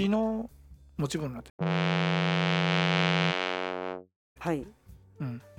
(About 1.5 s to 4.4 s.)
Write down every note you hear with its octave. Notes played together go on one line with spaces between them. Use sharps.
F#2 E3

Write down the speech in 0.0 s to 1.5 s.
市の持ち分になって。